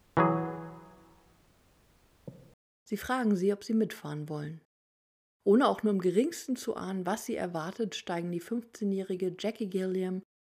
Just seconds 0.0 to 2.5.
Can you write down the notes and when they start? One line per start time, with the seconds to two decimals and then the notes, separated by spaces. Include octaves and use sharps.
0.17 E3 F#3 G#4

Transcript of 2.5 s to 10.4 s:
Sie fragen sie, ob sie mitfahren wollen. Ohne auch nur im geringsten zu ahnen, was sie erwartet, steigen die 15-jährige Jackie Gilliam